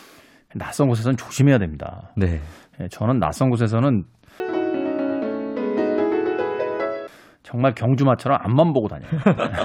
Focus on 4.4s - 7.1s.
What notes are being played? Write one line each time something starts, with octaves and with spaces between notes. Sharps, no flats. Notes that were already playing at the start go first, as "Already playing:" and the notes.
Already playing: F#4 A4
E4
D#4 F#4
C#4
D#4
C#4
D#4
A3 C#4
G#3 B3
D#4 F#4
E4 G#4
F#4 A4
F#4 A4
G#4 B4
B4 D#5
C#5 E5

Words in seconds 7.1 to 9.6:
정말 경주마처럼 앞만 보고 다녀요.